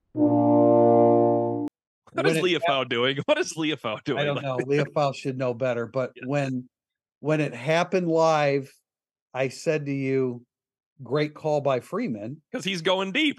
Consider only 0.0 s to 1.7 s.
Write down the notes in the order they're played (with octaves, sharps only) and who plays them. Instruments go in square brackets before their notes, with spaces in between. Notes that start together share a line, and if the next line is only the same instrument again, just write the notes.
[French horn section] A#2 D4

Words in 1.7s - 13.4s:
what is Liufau doing? What is Liufau doing? I don't know. Liufau should know better. But yes. when when it happened live, I said to you, great call by Freeman because he's going deep.